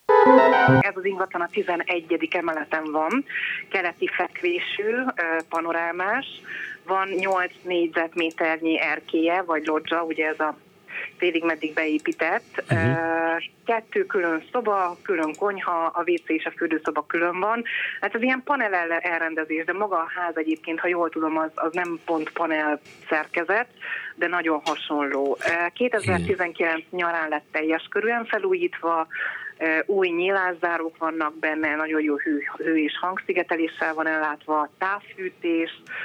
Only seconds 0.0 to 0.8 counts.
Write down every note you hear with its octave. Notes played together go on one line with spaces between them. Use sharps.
G#4 A4 B4
C4 B4
E5 A#5
F#5 G5
C3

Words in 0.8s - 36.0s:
Ez az ingatlan a 11. emeleten van, keleti fekvésű, panorámás. Van 8 négyzetméternyi erkéje, vagy lodzsa, ugye ez a félig meddig beépített. Uh-huh. Kettő külön szoba, külön konyha, a WC és a fürdőszoba külön van. Hát ez ilyen panel el- elrendezés, de maga a ház egyébként, ha jól tudom, az, az nem pont panel szerkezet, de nagyon hasonló. Ö, 2019 nyarán lett teljes körülön felújítva, új nyílászárók vannak benne, nagyon jó hő, hő és hangszigeteléssel van ellátva, távfűtés,